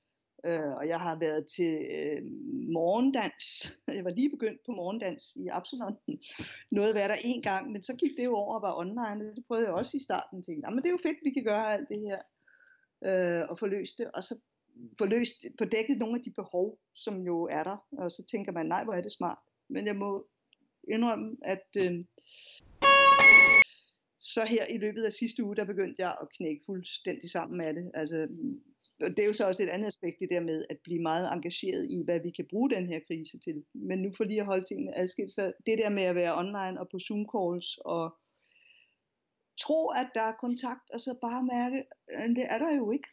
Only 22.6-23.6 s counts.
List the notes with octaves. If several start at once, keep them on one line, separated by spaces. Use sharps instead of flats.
C#5
C#7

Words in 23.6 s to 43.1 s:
så her i løbet af sidste uge, der begyndte jeg at knække fuldstændig sammen med det. Altså, det er jo så også et andet aspekt, det der med at blive meget engageret i, hvad vi kan bruge den her krise til. Men nu for lige at holde tingene adskilt, så det der med at være online og på Zoom-calls og tro, at der er kontakt, og så bare mærke, at det er der jo ikke